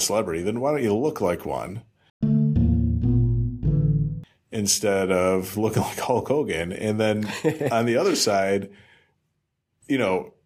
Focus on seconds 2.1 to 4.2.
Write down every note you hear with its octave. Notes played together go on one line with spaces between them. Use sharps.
D3 A3
D#2 A2 F3 A#3
G#1 A#2 B3
A1 D3 E3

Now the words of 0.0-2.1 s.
celebrity, then why don't you look like one